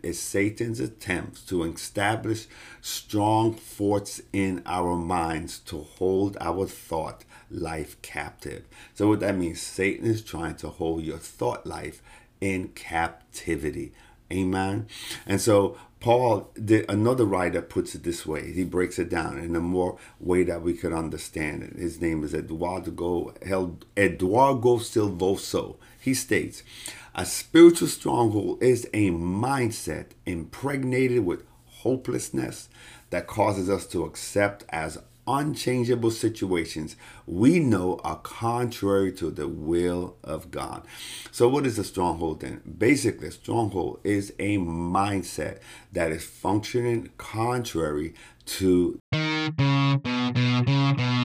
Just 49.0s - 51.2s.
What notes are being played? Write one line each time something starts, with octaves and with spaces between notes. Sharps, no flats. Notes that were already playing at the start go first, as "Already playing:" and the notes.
D#3
C#3
B2
B2
C#3
B2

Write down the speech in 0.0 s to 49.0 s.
is Satan's attempts to establish strong forts in our minds to hold our thought life captive. So what that means, Satan is trying to hold your thought life in captivity. Amen. And so Paul, the, another writer, puts it this way. He breaks it down in a more way that we could understand it. His name is Eduardo, Eduardo Silvoso. He states, a spiritual stronghold is a mindset impregnated with hopelessness that causes us to accept as unchangeable situations we know are contrary to the will of God. So, what is a stronghold then? Basically, a stronghold is a mindset that is functioning contrary to